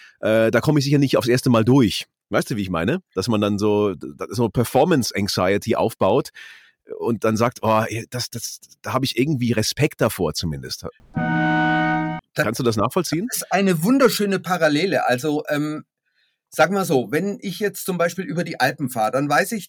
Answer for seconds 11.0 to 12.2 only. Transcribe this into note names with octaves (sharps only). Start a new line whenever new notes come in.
E3 A#3 B3 D#4 F#5